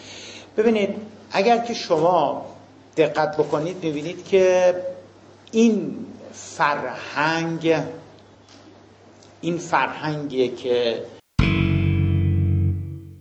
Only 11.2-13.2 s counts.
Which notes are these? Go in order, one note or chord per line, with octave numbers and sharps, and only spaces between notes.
F#1 D3 E3